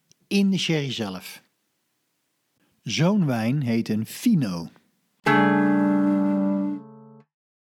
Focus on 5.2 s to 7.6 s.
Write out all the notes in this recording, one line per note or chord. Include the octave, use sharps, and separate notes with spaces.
C#3 G3 A3 D4 G#4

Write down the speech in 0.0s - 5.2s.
in de sherry zelf. Zo'n wijn heet een fino.